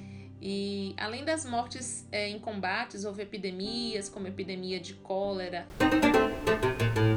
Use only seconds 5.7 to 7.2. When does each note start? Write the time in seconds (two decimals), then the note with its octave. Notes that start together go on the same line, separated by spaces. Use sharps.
5.80 C4 D#4
5.92 C4 D#4
6.02 A#3 D4
6.14 A3 C4
6.47 F3 A3
6.63 C3
6.80 A#2
6.96 A2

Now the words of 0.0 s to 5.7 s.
E além das mortes é, em combates, houve epidemias, como a epidemia de cólera,